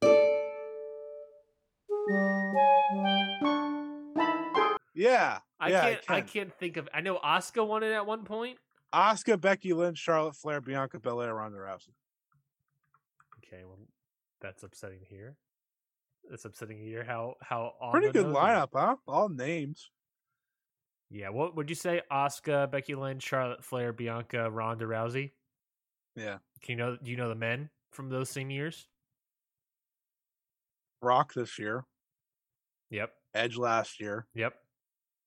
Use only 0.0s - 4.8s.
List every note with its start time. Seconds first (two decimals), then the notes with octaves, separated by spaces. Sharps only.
0.02 A4 D5
1.89 G#4
2.08 G3 A#6
2.54 C#5 G#5
2.89 G3
3.03 G5
3.41 D4 C#6
4.16 D#4 E4 A5 B5
4.55 G#4 A4 G5 C6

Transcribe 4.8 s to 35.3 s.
Yeah. I yeah, can't. I, can. can't think of. I know Asuka won it at one point. Asuka, Becky Lynch, Charlotte Flair, Bianca Belair, Ronda Rousey. Okay, well, that's upsetting here. That's upsetting here. how how Pretty good nose it is. lineup, huh? All names. Yeah, what would you say? Asuka, Becky Lynch, Charlotte Flair, Bianca, Ronda Rousey. Yeah. Can you know? Do you know the men from those same years? Brock this year, Yep. Edge last year, Yep.